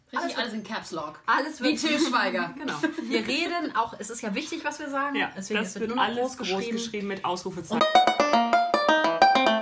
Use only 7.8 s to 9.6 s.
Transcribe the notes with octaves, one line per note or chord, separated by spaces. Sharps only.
D#5
F#5
F#5
D4
A#3
F5
D5
D#4
E3
G5
C4
A3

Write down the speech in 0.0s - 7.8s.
Richtig alles in Caps Lock. Alles Wie wird Till Schweiger. Genau. Wir reden auch, es ist ja wichtig, was wir sagen. Ja, Deswegen das es wird nur noch alles groß geschrieben, mit Ausrufezeichen.